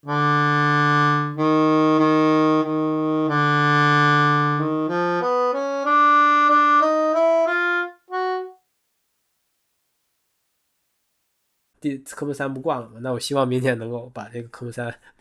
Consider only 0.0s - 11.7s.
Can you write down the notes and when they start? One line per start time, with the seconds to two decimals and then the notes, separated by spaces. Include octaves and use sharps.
0.06 D3
1.35 D#3
1.99 D#3
2.63 D#3
3.28 D3
4.57 D#3
4.89 F3
5.22 B3
5.53 C#4
5.86 D4
6.50 D4
6.82 D#4
7.15 E4
7.47 F4
8.11 F#4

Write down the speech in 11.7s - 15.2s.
第科目三不挂了吗？那我希望明年能够把这个科目三